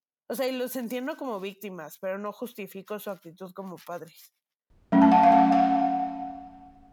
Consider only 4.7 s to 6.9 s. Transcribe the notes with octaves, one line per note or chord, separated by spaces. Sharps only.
F#3 A3 C#4
A5
F#5
F5
F#5
F#5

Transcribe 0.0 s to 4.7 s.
O sea, y los entiendo como víctimas, pero no justifico su actitud como padres.